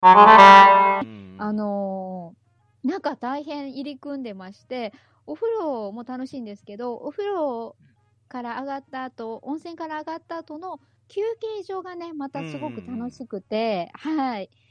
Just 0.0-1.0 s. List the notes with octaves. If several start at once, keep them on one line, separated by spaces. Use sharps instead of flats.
F#3
G#3
A3
G3